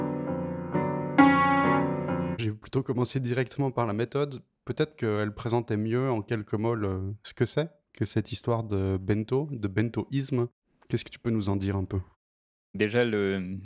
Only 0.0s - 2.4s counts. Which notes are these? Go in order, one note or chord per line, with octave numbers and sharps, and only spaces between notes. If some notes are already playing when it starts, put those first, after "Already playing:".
Already playing: F2 D3 F#3 B3 D4
F2
D3 F#3 B3 D4
F2 C#4
D3 F#3 B3 D4
F2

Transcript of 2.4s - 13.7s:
j'ai plutôt commencé directement par la méthode. Peut-être qu'elle présentait mieux en quelques mots ce que c'est que cette histoire de bento, de bentoïsme. Qu'est-ce que tu peux nous en dire un peu? Déjà, le